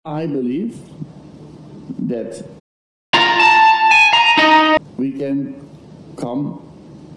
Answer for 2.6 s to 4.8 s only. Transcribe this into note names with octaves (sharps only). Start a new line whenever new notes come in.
F4 A#5
A5
G#5
A#5
D#4 D#5